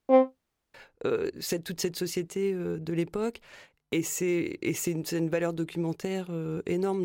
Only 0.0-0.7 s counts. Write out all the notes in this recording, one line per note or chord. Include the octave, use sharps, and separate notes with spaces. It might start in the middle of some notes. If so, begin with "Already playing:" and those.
C4